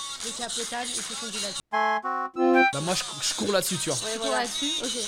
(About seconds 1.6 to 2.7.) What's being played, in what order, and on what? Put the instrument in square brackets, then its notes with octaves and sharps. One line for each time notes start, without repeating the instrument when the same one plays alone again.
[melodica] A3 G#5 C6
C4 F#4
[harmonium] C4 F4 [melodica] E6
[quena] G5